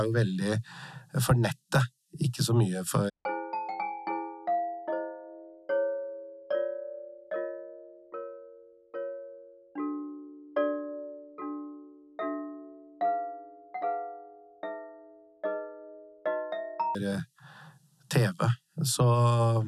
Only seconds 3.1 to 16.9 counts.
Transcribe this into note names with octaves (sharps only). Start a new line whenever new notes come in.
E4 G#4 C5 G#5
A5
G5
G#5
E4 G#4 C5 G#5
F5
E4 G#4 C5 D#5
E4 G#4 C5 C#5
F4 A#4 C#5 D5
F4 A#4 C#5 D#5
F4 A#4 C#5
F4 A#4 C#5
D4 F#4 A4
D4 F#4 A4 D5
D4 F#4 A4
D4 F#4 A4 E5
D#4 G#4 B4 F5
F#5
D#4 G#4 B4 F5
D#4 G#4 B4 E5
D#4 G#4 B4 D#5
D#4 F#4 B4 D#5
E5
A#5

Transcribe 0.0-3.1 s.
er jo veldig for nettet, ikke så mye for